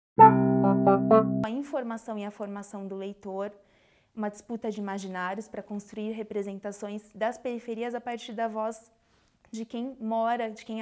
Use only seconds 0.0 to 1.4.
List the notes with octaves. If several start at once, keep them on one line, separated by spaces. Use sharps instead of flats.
C2 C3 A4
G3
G3
A3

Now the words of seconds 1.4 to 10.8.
a informação e a formação do leitor uma disputa de imaginários para construir representações das periferias a partir da voz de quem mora, de quem